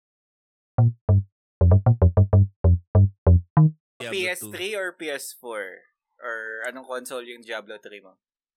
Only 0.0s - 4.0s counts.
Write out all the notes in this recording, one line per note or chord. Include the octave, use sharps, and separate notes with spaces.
A#2
G2
F2
G2
A#2
F2
G2
G2
F2
G2
F2
D#3